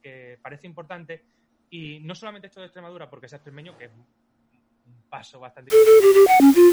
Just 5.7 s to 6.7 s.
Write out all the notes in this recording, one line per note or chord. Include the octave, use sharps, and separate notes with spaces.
A4
A4
G4
G4
F#5
C#4
F4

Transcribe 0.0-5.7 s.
que parece importante, y no solamente esto de Extremadura porque es extremeño, que es un paso bastante